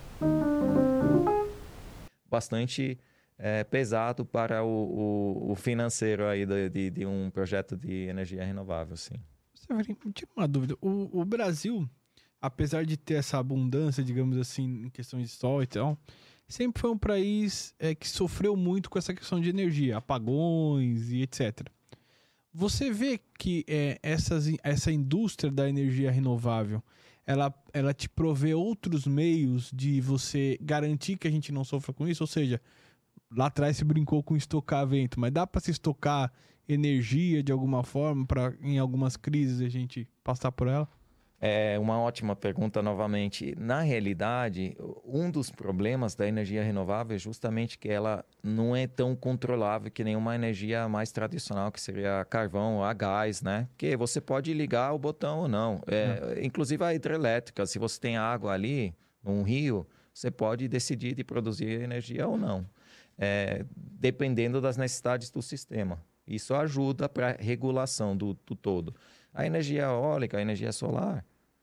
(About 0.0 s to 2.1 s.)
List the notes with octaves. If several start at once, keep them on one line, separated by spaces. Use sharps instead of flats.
D#2 D#3 D#4
D4
G2 D3 C4
D4
C4
D2 C3 D#3 D4
F4
G#4